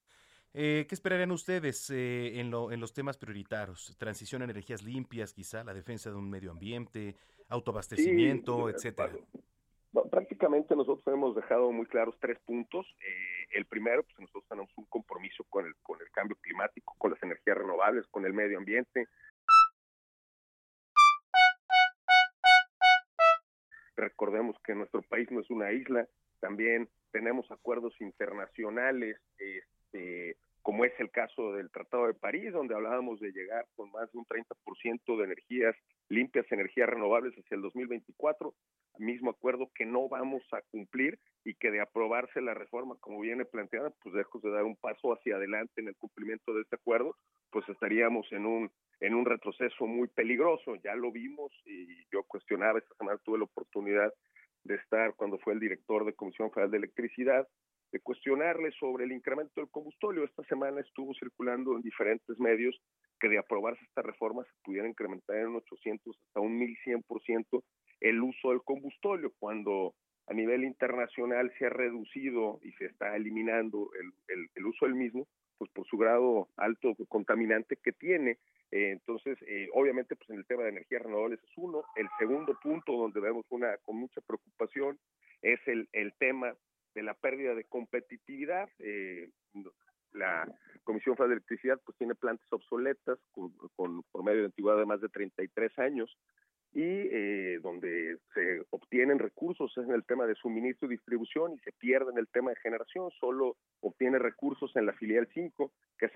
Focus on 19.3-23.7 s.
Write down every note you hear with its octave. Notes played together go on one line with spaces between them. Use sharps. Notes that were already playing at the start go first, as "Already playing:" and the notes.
E6
D6
F#5
F#5
F#5
F#5
F#5
E5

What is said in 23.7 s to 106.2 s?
Recordemos que nuestro país no es una isla, también tenemos acuerdos internacionales, este, como es el caso del Tratado de París, donde hablábamos de llegar con más de un 30% de energías limpias, energías renovables hacia el 2024, mismo acuerdo que no vamos a cumplir y que de aprobarse la reforma como viene planteada, pues lejos de dar un paso hacia adelante en el cumplimiento de este acuerdo, pues estaríamos en un en un retroceso muy peligroso. Ya lo vimos y yo cuestionaba esta semana tuve la oportunidad de estar cuando fue el director de Comisión Federal de Electricidad de cuestionarle sobre el incremento del combustorio. Esta semana estuvo circulando en diferentes medios que de aprobarse esta reforma se pudiera incrementar en un 800 hasta un 1100% el uso del combustorio, cuando a nivel internacional se ha reducido y se está eliminando el, el, uso del mismo, pues por su grado alto contaminante que tiene. Eh, entonces, eh, obviamente, pues en el tema de energías renovables es uno. El segundo punto donde vemos una con mucha preocupación es el, el tema de la pérdida de competitividad. Eh, la Comisión Federal de Electricidad pues tiene plantas obsoletas con, con por medio de antigüedad de más de 33 años y eh, donde se obtienen recursos en el tema de suministro y distribución y se pierde en el tema de generación, solo obtiene recursos en la filial 5, que es